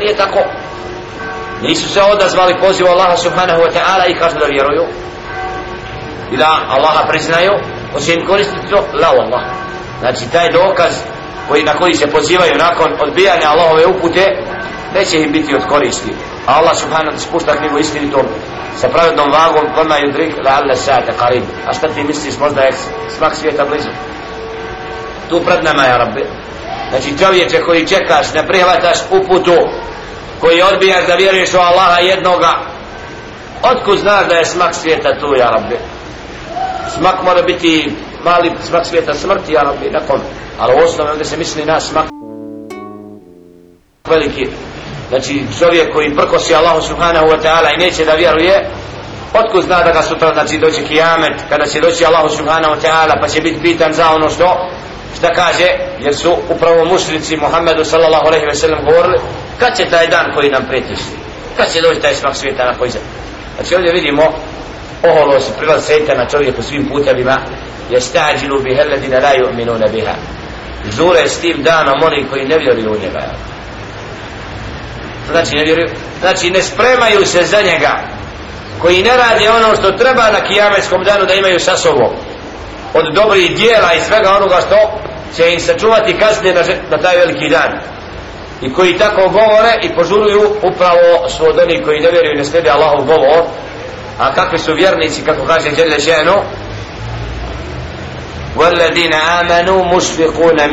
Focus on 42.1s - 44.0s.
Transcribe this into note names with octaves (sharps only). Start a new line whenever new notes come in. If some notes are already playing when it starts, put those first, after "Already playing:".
Already playing: D4
A2
G#2 F#4
F2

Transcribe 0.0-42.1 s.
nije tako. Nisu se odazvali pozivu Allaha subhanahu wa ta'ala i kažu da vjeruju. I da Allaha priznaju osim koristiti to la Allah znači taj dokaz koji, na koji se pozivaju nakon odbijanja Allahove upute neće im biti od koristi a Allah subhanahu wa ta'ala spušta knjigu istinitom sa pravednom vagom koma yudrik la alla sa'ata qarib. A šta ti misliš možda je smak svijeta blizu? Tu pred nama je rabbi. Znači čovječe koji čekaš ne prihvataš uputu koji odbijaš da vjeruješ u Allaha jednoga otkud znaš da je smak svijeta tu ja rabbi? Smak mora biti mali smak svijeta smrti ja rabbi nakon. Ali u osnovi onda se misli na smak